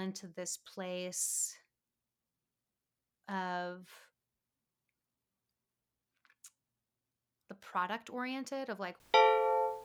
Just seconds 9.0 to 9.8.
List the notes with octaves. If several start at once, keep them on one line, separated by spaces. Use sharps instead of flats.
A4 C5 F5 A5